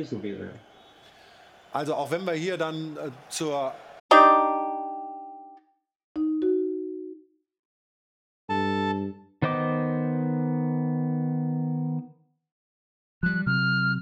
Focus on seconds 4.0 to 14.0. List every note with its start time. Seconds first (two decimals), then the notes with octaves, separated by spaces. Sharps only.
4.11 D4 D#4 G4
6.16 D#4
6.42 F#4
8.49 G2 A4 A5
9.42 D#3 B3 C5 D#5 D6
13.23 F3 G3 F#6
13.46 C3 F#3 F6